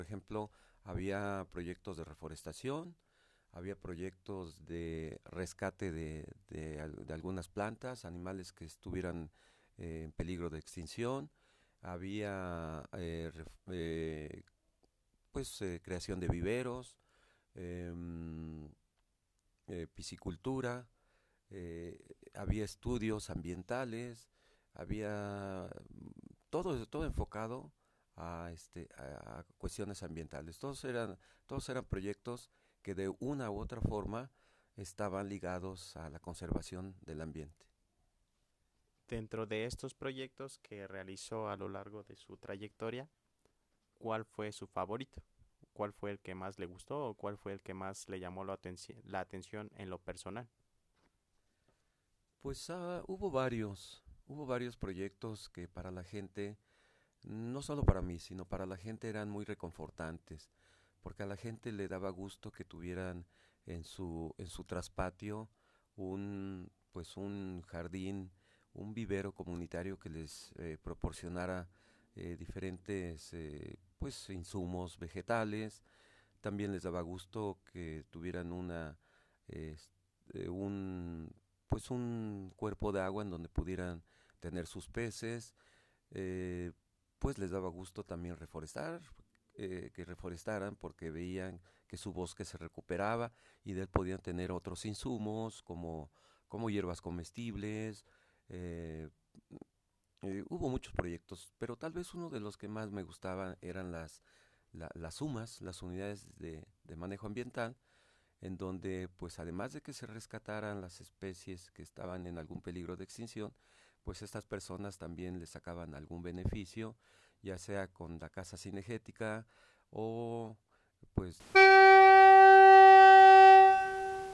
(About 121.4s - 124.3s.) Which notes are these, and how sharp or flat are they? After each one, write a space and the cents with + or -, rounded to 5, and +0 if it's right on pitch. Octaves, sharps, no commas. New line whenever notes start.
G4 -35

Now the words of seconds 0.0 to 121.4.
ejemplo, había proyectos de reforestación, había proyectos de rescate de, de, algunas plantas, animales que estuvieran eh, en peligro de extinción, había pues creación de viveros, em, piscicultura, había estudios ambientales, había todo, todo enfocado a, este, a, cuestiones ambientales. Todos eran, todos eran proyectos que de una u otra forma estaban ligados a la conservación del ambiente. Dentro de estos proyectos que realizó a lo largo de su trayectoria, ¿cuál fue su favorito? ¿Cuál fue el que más le gustó o cuál fue el que más le llamó la, la atención en lo personal? Pues ah, hubo varios, hubo varios proyectos que para la gente no solo para mí, sino para la gente eran muy reconfortantes, porque a la gente le daba gusto que tuvieran en su, en su traspatio un, pues un jardín, un vivero comunitario que les eh, proporcionara eh, diferentes eh, pues insumos vegetales, también les daba gusto que tuvieran una un pues un cuerpo de agua en donde pudieran tener sus peces, pues les daba gusto también reforestar, eh, que reforestaran porque veían que su bosque se recuperaba y de él podían tener otros insumos como, como hierbas comestibles. Eh, eh, hubo muchos proyectos, pero tal vez uno de los que más me gustaban eran las, las sumas, las unidades de, de manejo ambiental, en donde pues además de que se rescataran las especies que estaban en algún peligro de extinción, pues estas personas también les sacaban algún beneficio, ya sea con la casa cinegética o pues